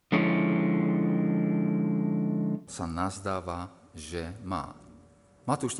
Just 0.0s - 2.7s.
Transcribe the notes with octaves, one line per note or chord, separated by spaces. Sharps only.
D3 F3 G#3 C#4 E4